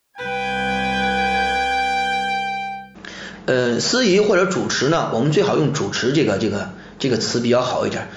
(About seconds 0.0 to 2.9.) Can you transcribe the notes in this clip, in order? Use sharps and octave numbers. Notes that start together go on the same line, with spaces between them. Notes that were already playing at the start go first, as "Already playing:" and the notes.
C2 B4 G5 G#6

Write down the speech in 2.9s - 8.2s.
呃，司仪或者主持呢，我们最好用主持这个这个这个词比较好一点。